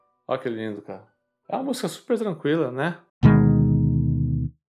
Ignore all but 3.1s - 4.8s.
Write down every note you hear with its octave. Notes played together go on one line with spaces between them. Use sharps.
D2 B2 D#3 G#3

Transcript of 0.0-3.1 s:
Ó que lindo, cara. É uma música super tranquila, né?